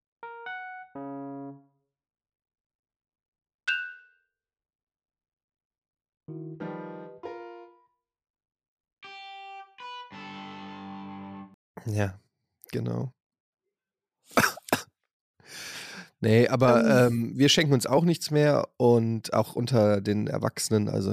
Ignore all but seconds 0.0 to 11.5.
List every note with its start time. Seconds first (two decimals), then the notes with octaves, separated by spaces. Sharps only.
0.23 A#4
0.46 F#5
0.95 C#3
3.68 F#6 G6 E7 F7
6.28 D#3 E4 F#4
6.60 D#3 F3 G3 G4 B4 D#5
7.23 F4 A#4 B5
9.04 G4
9.80 B4
10.12 G2 A4